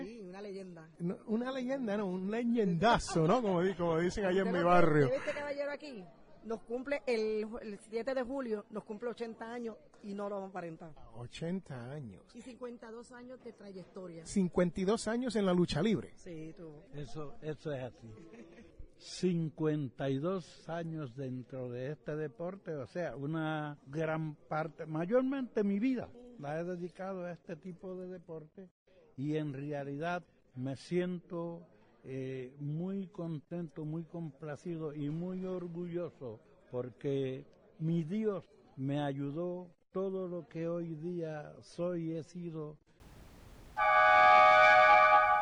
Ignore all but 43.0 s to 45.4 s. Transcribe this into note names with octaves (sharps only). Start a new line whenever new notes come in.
D#5 F#5 G#5 D6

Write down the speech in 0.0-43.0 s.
Sí, una leyenda. una leyenda, no, un leyendazo, ¿no? Como, como dicen allá en mi barrio. este caballero aquí? Nos cumple el, el 7 de julio, nos cumple 80 años y no lo vamos a aparentar. 80 años. Y 52 años de trayectoria. 52 años en la lucha libre. Sí, tú. Eso, eso es así. 52 años dentro de este deporte, o sea, una gran parte, mayormente mi vida, la he dedicado a este tipo de deporte y en realidad me siento eh, muy contento, muy complacido y muy orgulloso porque mi Dios me ayudó todo lo que hoy día soy y he sido.